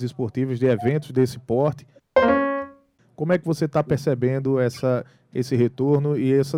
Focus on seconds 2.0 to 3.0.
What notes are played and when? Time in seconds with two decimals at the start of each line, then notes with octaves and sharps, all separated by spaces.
2.16 C5
2.22 A#3
2.28 C#4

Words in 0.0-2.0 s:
esportivas, de eventos desse porte?